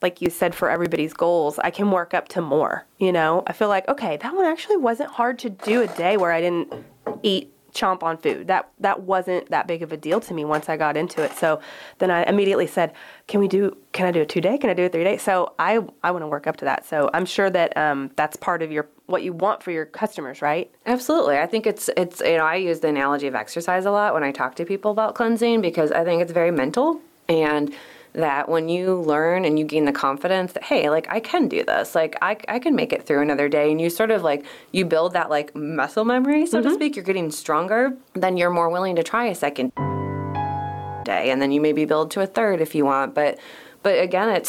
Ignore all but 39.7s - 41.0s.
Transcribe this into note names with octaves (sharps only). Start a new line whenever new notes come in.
G2 D3 G3 C4 B5
G#5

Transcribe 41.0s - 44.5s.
day and then you maybe build to a third if you want but but again, it's